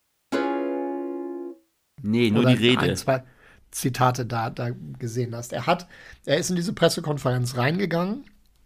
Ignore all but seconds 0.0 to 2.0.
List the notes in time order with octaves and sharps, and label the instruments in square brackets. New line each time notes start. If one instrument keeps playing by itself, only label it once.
[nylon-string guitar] C#4 E4 F4 G#4 B4 C#5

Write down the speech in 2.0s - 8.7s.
Nee, nur Oder die Rede. Ein, zwei Zitate da, da gesehen hast. Er hat, er ist in diese Pressekonferenz reingegangen